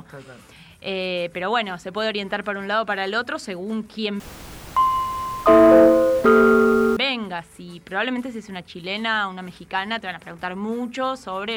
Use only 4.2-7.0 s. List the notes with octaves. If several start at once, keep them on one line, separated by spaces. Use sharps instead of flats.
C6
A#3 E4 A4 E5 C6 D#6
C5
A#3 G4 A4 D#6 F6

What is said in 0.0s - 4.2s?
Total. Eh, pero bueno, se puede orientar para un lado o para el otro según quién